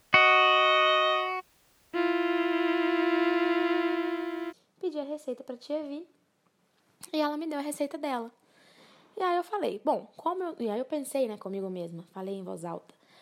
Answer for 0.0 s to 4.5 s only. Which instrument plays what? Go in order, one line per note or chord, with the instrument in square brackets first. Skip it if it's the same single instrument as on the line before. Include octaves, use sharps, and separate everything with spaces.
[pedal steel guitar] F#4 [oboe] D#5
[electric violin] E4 F4